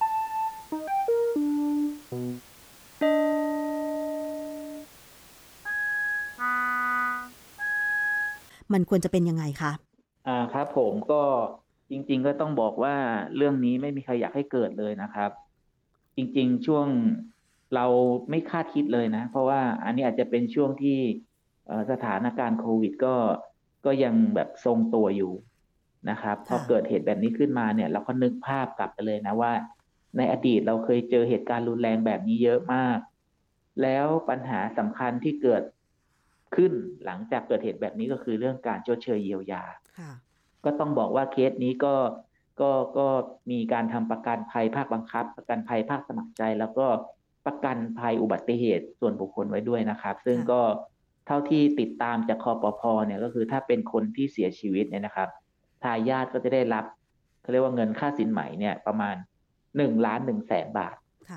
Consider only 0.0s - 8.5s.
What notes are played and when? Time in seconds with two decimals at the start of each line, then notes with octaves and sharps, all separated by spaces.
0.01 A5
0.72 D#4
0.87 G5
1.08 A#4
1.36 D4
2.12 B2
3.01 D4 D#5
5.66 G#5
6.40 B3
7.60 G#5